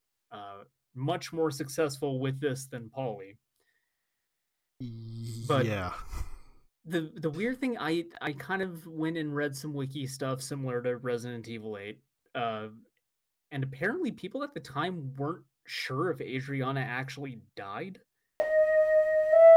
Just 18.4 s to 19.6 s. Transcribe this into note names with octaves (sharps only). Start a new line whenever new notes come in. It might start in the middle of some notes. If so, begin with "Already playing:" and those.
Already playing: D#5
E5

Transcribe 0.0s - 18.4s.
Uh, much more successful with this than Paulie. But- yeah, The the weird thing, I I kind of went and read some wiki stuff similar to Resident Evil 8. Uh, and apparently people at the time weren't sure if Adriana actually died,